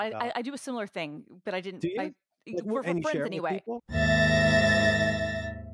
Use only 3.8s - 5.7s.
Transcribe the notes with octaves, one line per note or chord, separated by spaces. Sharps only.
D#2 G#2 E5 A6 A#6